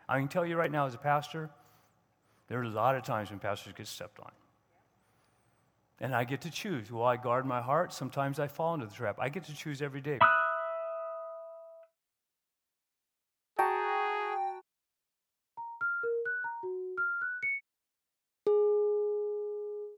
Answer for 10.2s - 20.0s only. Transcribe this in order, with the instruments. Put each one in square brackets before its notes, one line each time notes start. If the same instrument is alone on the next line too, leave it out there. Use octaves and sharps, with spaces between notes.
[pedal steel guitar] E5 B5 D#6 E6 F#6
[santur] F#4 A5 A#5 [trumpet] G#4 [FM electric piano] G5
[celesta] A#5
F6
A#4
F#6
A#5
F#4
F6
F#6
C#7
[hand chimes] G#4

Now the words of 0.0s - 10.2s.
I can tell you right now, as a pastor, there are a lot of times when pastors get stepped on. And I get to choose. Will I guard my heart? Sometimes I fall into the trap. I get to choose every day.